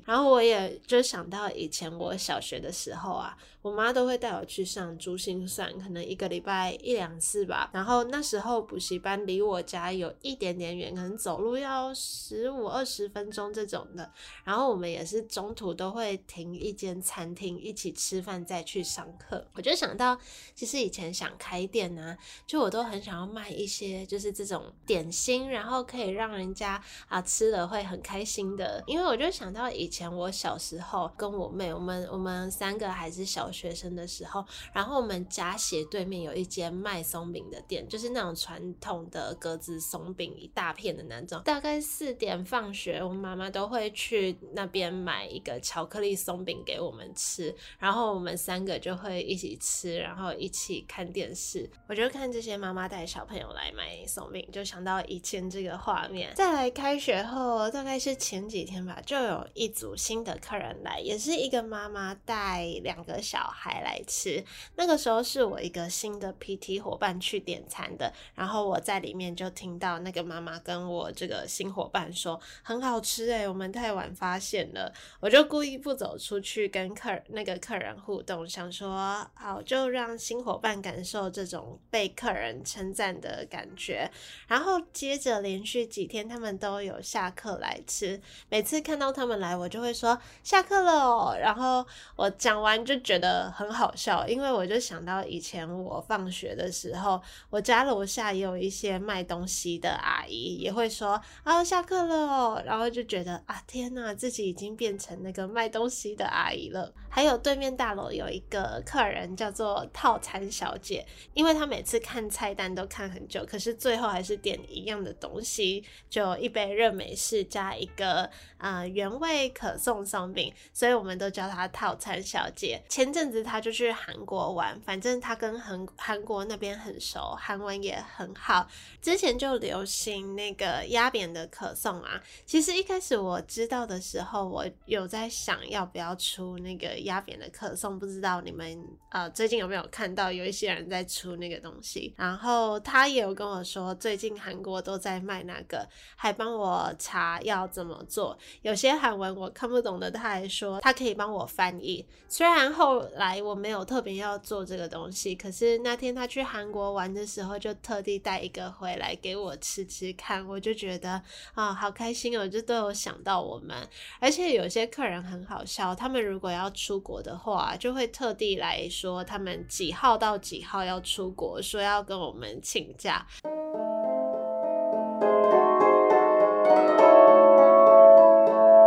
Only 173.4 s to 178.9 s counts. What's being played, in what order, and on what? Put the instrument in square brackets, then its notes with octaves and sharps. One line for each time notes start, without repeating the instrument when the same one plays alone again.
[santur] D#4
A3
C4
A3
D#4
A3
G#3 G#4 C5
C5
D#4 F#4 A4
D#4 G#4 C5
G#3 F#4 A4
G#3
D#4 F#5
E5
D#5
E4 A4 C#5
A3
C#4
A3
E4
A3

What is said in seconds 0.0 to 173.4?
然后我也就想到以前我小学的时候啊，我妈都会带我去上珠心算。可能一个礼拜一两次吧，然后那时候补习班离我家有一点点远，可能走路要十五二十分钟这种的。然后我们也是中途都会停一间餐厅一起吃饭再去上课。我就想到，其实以前想开店呢、啊，就我都很想要卖一些就是这种点心，然后可以让人家啊吃了会很开心的。因为我就想到以前我小时候跟我妹，我们我们三个还是小学生的时候，然后我们家。斜对面有一间卖松饼的店，就是那种传统的格子松饼，一大片的那种。大概四点放学，我妈妈都会去那边买一个巧克力松饼给我们吃，然后我们三个就会一起吃，然后一起看电视。我就看这些妈妈带小朋友来买松饼，就想到以前这个画面。再来开学后，大概是前几天吧，就有一组新的客人来，也是一个妈妈带两个小孩来吃。那个时候是我。一个新的 PT 伙伴去点餐的，然后我在里面就听到那个妈妈跟我这个新伙伴说很好吃诶，我们太晚发现了，我就故意不走出去跟客那个客人互动，想说好就让新伙伴感受这种被客人称赞的感觉，然后接着连续几天他们都有下课来吃，每次看到他们来我就会说下课了，然后我讲完就觉得很好笑，因为我就想到以以。前我放学的时候，我家楼下也有一些卖东西的阿姨，也会说啊下课了，然后就觉得啊天哪，自己已经变成那个卖东西的阿姨了。还有对面大楼有一个客人叫做套餐小姐，因为她每次看菜单都看很久，可是最后还是点一样的东西，就一杯热美式加一个呃原味可颂松饼，所以我们都叫她套餐小姐。前阵子她就去韩国玩，反正他。跟韩韩国那边很熟，韩文也很好。之前就流行那个压扁的可颂啊。其实一开始我知道的时候，我有在想要不要出那个压扁的可颂。不知道你们呃最近有没有看到有一些人在出那个东西？然后他也有跟我说，最近韩国都在卖那个，还帮我查要怎么做。有些韩文我看不懂的，他还说他可以帮我翻译。虽然后来我没有特别要做这个东东西。可是那天他去韩国玩的时候，就特地带一个回来给我吃吃看，我就觉得啊，好开心哦，就都有想到我们。而且有些客人很好笑，他们如果要出国的话，就会特地来说他们几号到几号要出国，说要跟我们请假。